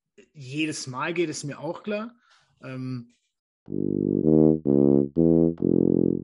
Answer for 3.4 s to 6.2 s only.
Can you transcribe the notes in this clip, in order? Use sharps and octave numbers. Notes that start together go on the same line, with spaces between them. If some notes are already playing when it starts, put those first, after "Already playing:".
G1
D#2
C#2
E2
F1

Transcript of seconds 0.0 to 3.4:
jedes Mal geht, ist mir auch klar. Ähm,